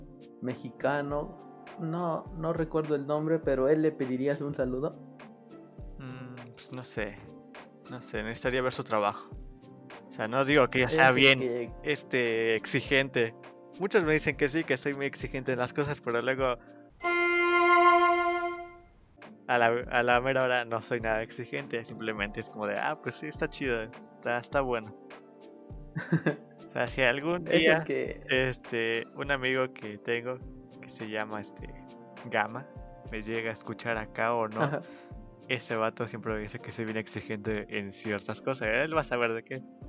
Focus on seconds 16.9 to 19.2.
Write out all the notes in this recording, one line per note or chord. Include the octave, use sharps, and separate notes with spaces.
F4 C6